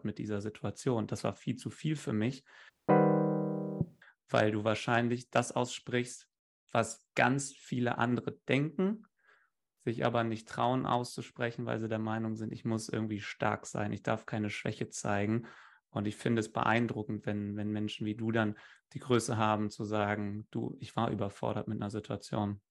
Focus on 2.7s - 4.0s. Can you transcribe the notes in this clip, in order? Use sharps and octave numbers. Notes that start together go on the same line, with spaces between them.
D#3 G3 B4 C5 F#5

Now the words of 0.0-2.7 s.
mit dieser Situation. Das war viel zu viel für mich,